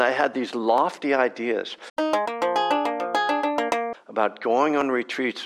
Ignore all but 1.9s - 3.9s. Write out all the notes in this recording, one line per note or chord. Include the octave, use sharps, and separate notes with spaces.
D#4
G#3
A#3
F3
G#4
D4
A#3
F3
G#4
D4
D4
A#3
A#3